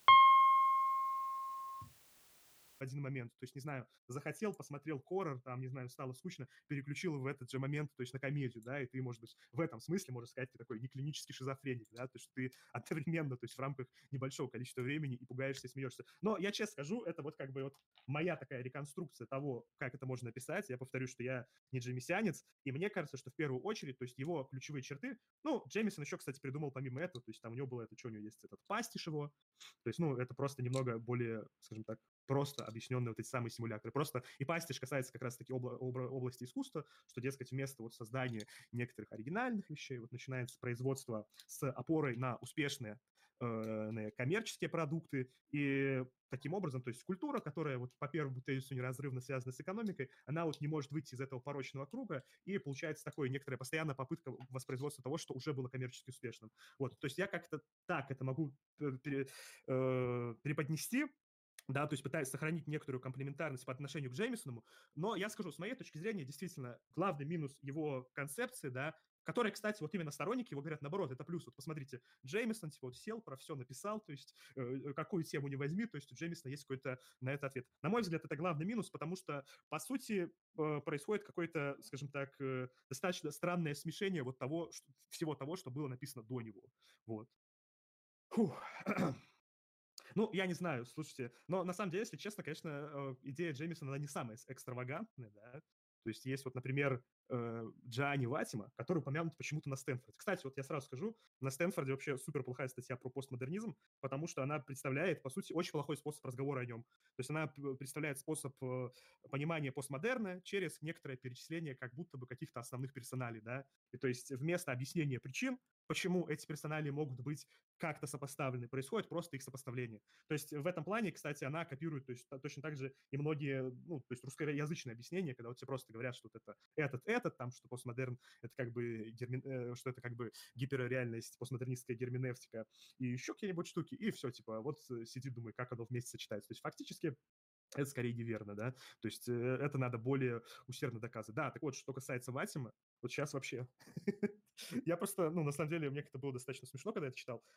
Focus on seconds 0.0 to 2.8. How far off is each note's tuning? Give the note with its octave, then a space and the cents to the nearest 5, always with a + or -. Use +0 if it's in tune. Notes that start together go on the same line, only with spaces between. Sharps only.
C6 +40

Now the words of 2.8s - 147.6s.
один момент, то есть, не знаю, захотел, посмотрел хоррор, там, не знаю, стало скучно, переключил в этот же момент, то есть, на комедию, да, и ты может быть, в этом смысле, можно сказать, ты такой не клинический шизофреник, да, то есть ты одновременно, то есть в рамках небольшого количества времени и пугаешься, и смеешься. Но я честно скажу, это вот как бы вот моя такая реконструкция того, как это можно написать. Я повторю, что я не джемисианец, и мне кажется, что в первую очередь, то есть его ключевые черты, ну, Джеймисон еще, кстати, придумал помимо этого, то есть там у него было это, что у него есть, этот пастиш его, то есть, ну, это просто немного более, скажем так, просто объясненные вот эти самые симуляторы. Просто и пастиш касается как раз-таки обла- обла- области искусства, что, дескать, вместо вот создания некоторых оригинальных вещей вот начинается производство с опорой на успешные э, коммерческие продукты, и таким образом, то есть культура, которая вот по первому тезису неразрывно связана с экономикой, она вот не может выйти из этого порочного круга, и получается такое некоторая постоянная попытка воспроизводства того, что уже было коммерчески успешным. Вот, то есть я как-то так это могу э, преподнести, да, то есть пытаясь сохранить некоторую комплементарность по отношению к Джеймисону, но я скажу, с моей точки зрения, действительно, главный минус его концепции, да, которые, кстати, вот именно сторонники его говорят, наоборот, это плюс. Вот посмотрите, Джеймисон, типа, вот сел, про все написал, то есть э, э, какую тему не возьми, то есть у Джеймисона есть какой-то на это ответ. На мой взгляд, это главный минус, потому что, по сути, э, происходит какое-то, скажем так, э, достаточно странное смешение вот того, что, всего того, что было написано до него. Вот. Фух. Ну, я не знаю, слушайте, но на самом деле, если честно, конечно, э, идея Джеймисона, она не самая экстравагантная, да, то есть есть вот, например, э, Джоанни Ватима, который упомянут почему-то на Стэнфорде. Кстати, вот я сразу скажу, на Стэнфорде вообще супер плохая статья про постмодернизм, потому что она представляет, по сути, очень плохой способ разговора о нем. То есть она представляет способ э, понимания постмодерна через некоторое перечисление как будто бы каких-то основных персоналей, да, и то есть вместо объяснения причин почему эти персонали могут быть как-то сопоставлены, происходит просто их сопоставление. То есть в этом плане, кстати, она копирует то есть, точно так же и многие, ну, то есть русскоязычные объяснения, когда вот тебе просто говорят, что вот это этот, этот, там, что постмодерн, это как бы, герми... Э, что это как бы гиперреальность, постмодернистская герменевтика и еще какие-нибудь штуки, и все, типа, вот сиди, думай, как оно вместе сочетается. То есть фактически это скорее неверно, да, то есть э, это надо более усердно доказывать. Да, так вот, что касается Ватима, вот сейчас вообще, я просто, ну, на самом деле, мне это было достаточно смешно, когда я это читал,